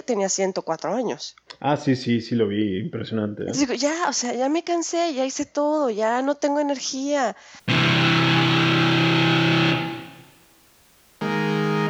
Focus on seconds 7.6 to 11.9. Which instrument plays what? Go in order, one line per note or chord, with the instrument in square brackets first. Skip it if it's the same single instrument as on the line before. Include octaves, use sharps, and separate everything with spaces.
[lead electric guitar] C3 E3
[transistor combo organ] D#3 G#3 A#3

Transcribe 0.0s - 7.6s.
tenía 104 años. Ah, sí, sí, sí lo vi, impresionante. ¿eh? Digo, ya, o sea, ya me cansé, ya hice todo, ya no tengo energía,